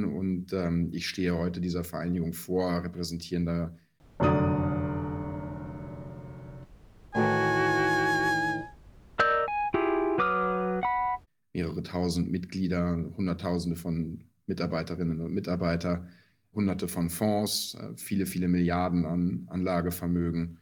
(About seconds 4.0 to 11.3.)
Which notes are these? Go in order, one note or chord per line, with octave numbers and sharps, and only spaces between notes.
F1 F#2 D3 D5 D#6
A2 D#3 E3 F#4 G#5
A#4 D5 D#5 E6 G6
G#5
E4 F4 G4 G#4
F#3 B4 D6 D#6 F6
F#5 B5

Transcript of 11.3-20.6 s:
mehrere tausend Mitglieder, Hunderttausende von Mitarbeiterinnen und Mitarbeiter, Hunderte von Fonds, äh, viele, viele Milliarden an Anlagevermögen